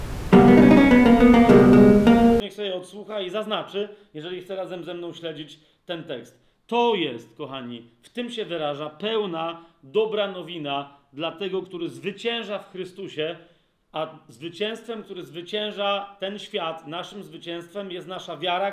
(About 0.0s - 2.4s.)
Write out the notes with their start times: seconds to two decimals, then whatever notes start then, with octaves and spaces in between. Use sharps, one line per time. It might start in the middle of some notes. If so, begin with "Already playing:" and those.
0.33 C#2 B2 G3 A#3
0.48 B3
0.57 D#4
0.62 C#4
0.71 D#4
0.77 C#4
0.91 B3
1.06 A#3
1.20 B3
1.34 A#3
1.49 C#2 B2 G3 G#3
1.73 G#3
2.07 A#3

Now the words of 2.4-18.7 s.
niech sobie odsłucha i zaznaczy, jeżeli chce razem ze mną śledzić ten tekst. To jest, kochani, w tym się wyraża pełna, dobra nowina dla tego, który zwycięża w Chrystusie a zwycięstwem, który zwycięża ten świat, naszym zwycięstwem jest nasza wiara,